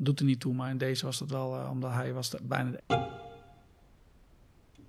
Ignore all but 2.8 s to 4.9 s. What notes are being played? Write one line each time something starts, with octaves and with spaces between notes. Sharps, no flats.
F#2 G4 F5 G#5 D6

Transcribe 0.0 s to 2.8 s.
Doet er niet toe, maar in deze was dat wel, omdat hij was bijna de